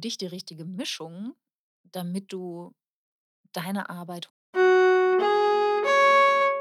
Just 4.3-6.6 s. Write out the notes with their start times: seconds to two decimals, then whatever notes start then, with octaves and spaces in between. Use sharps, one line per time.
4.55 F#4
5.20 G#4
5.84 C#5